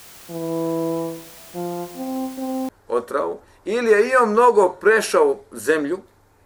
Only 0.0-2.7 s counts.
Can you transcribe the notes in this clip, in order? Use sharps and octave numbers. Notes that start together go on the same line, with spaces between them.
E3
F3
C4
C4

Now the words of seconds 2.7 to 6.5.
otrao, ili je i on mnogo prešao zemlju,